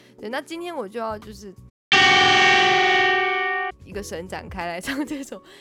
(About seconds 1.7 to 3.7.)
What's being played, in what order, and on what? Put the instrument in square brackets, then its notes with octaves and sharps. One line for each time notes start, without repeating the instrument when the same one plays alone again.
[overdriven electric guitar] F#4 G4